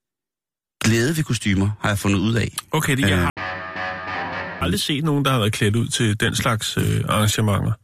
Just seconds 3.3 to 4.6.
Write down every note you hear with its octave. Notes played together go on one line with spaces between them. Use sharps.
F#2
F#2
F#2
F2
F#2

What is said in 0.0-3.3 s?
glæde ved kostymer, har jeg fundet ud af. Okay, det, jeg har Øh.